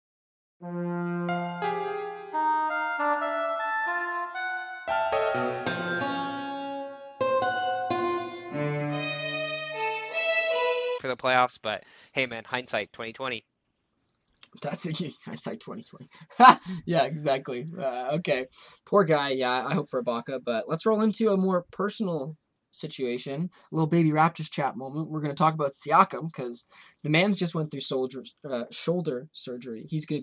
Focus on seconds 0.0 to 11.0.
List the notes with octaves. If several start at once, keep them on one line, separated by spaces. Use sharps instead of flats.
F3
F5
G4 G#4
D#4
F5
D4
E5
A5
F4
F#5
E5 G5 A5 F6
A4 C#5 D#5 E5 G5 D#6
B2
F3
C#4
C5
F#5
F4
D3
D#5
A4
E5
B4